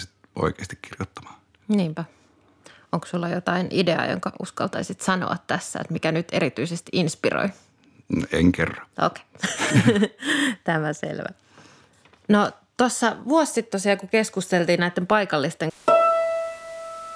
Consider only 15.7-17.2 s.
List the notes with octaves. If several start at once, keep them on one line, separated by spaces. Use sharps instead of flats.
E5